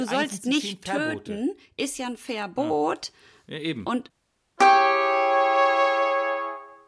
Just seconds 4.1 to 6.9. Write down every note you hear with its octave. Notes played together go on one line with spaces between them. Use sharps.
E4 G4 G#4 C#5 G5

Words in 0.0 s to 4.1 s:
sollst nicht töten, ist ja ein Verbot. ja, eben. und-